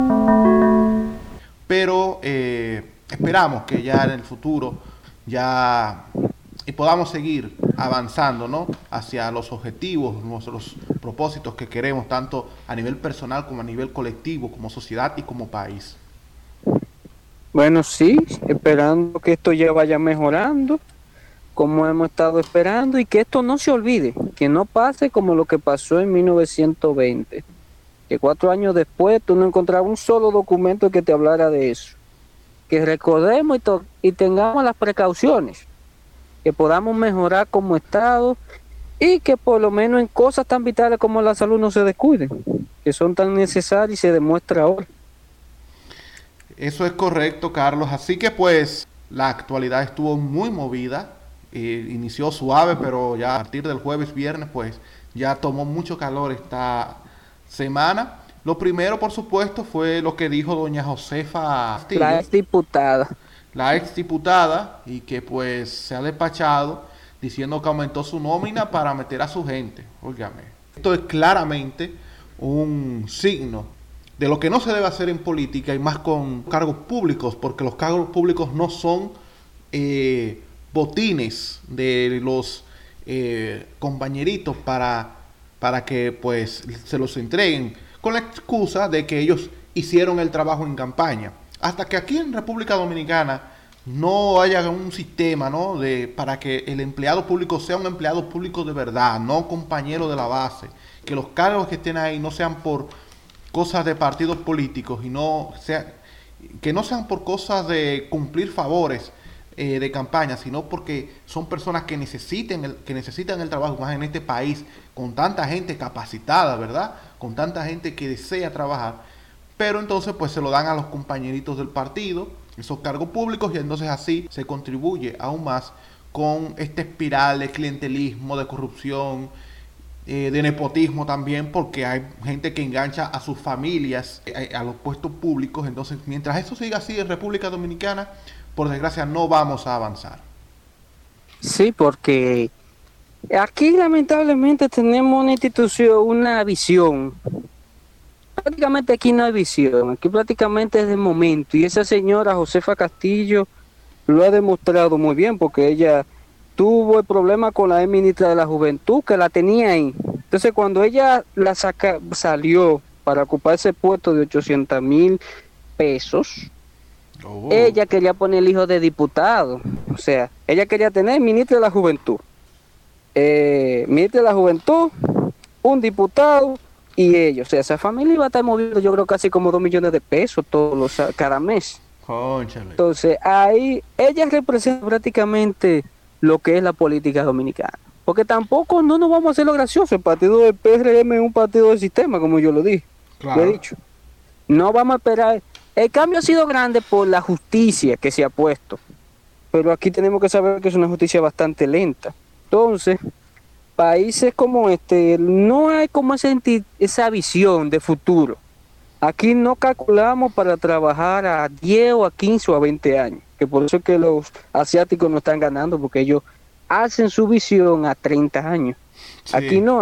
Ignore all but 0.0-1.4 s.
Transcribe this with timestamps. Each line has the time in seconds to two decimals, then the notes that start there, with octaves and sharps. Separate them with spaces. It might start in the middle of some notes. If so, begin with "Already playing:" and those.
Already playing: C4
0.10 A3
0.28 A3
0.45 F#4
0.62 A3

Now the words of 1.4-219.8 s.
Pero eh, esperamos que ya en el futuro ya y podamos seguir avanzando ¿no? hacia los objetivos, nuestros propósitos que queremos, tanto a nivel personal como a nivel colectivo, como sociedad y como país. Bueno, sí, esperando que esto ya vaya mejorando como hemos estado esperando y que esto no se olvide, que no pase como lo que pasó en 1920, que cuatro años después tú no encontrabas un solo documento que te hablara de eso. Que recordemos y, y tengamos las precauciones, que podamos mejorar como Estado y que por lo menos en cosas tan vitales como la salud no se descuiden, que son tan necesarias y se demuestra ahora. Eso es correcto, Carlos. Así que pues la actualidad estuvo muy movida inició suave, pero ya a partir del jueves, viernes, pues ya tomó mucho calor esta semana. Lo primero, por supuesto, fue lo que dijo doña Josefa La ex diputada. La ex diputada, y que pues se ha despachado diciendo que aumentó su nómina para meter a su gente. Óigame, esto es claramente un signo de lo que no se debe hacer en política y más con cargos públicos, porque los cargos públicos no son eh, botines de los eh, compañeritos para, para que pues se los entreguen con la excusa de que ellos hicieron el trabajo en campaña. Hasta que aquí en República Dominicana no haya un sistema ¿no? de, para que el empleado público sea un empleado público de verdad, no compañero de la base, que los cargos que estén ahí no sean por cosas de partidos políticos y no sea, que no sean por cosas de cumplir favores eh, de campaña, sino porque son personas que necesiten el, que necesitan el trabajo, más en este país, con tanta gente capacitada, ¿verdad? Con tanta gente que desea trabajar, pero entonces pues se lo dan a los compañeritos del partido, esos cargos públicos, y entonces así se contribuye aún más con esta espiral de clientelismo, de corrupción, eh, de nepotismo también, porque hay gente que engancha a sus familias eh, a los puestos públicos. Entonces, mientras eso siga así en República Dominicana, por desgracia no vamos a avanzar. Sí, porque aquí lamentablemente tenemos una institución, una visión. Prácticamente aquí no hay visión, aquí prácticamente es de momento. Y esa señora Josefa Castillo lo ha demostrado muy bien porque ella tuvo el problema con la ministra de la Juventud que la tenía ahí. Entonces cuando ella la saca, salió para ocupar ese puesto de 800 mil pesos, Oh. Ella quería poner el hijo de diputado, o sea, ella quería tener ministro de la juventud, eh, ministro de la juventud, un diputado y ellos, o sea, esa familia iba a estar moviendo yo creo casi como dos millones de pesos todos los, cada mes. Entonces, ahí ella representa prácticamente lo que es la política dominicana. Porque tampoco no nos vamos a hacer lo gracioso. El partido del PRM es un partido del sistema, como yo lo dije. Lo he dicho. No vamos a esperar el cambio ha sido grande por la justicia que se ha puesto, pero aquí tenemos que saber que es una justicia bastante lenta. Entonces, países como este, no hay como esa, esa visión de futuro. Aquí no calculamos para trabajar a 10 o a 15 o a 20 años, que por eso es que los asiáticos no están ganando, porque ellos hacen su visión a 30 años. Aquí no,